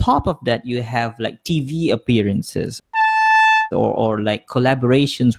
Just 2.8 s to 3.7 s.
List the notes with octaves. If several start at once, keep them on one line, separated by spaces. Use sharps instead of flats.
A5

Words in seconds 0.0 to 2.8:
top of that you have like tv appearances